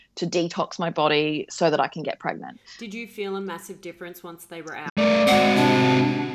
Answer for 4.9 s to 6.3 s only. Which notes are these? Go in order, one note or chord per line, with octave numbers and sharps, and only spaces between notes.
A3 A#4 D5
G#3 C4 F#4 F#5
C3 D4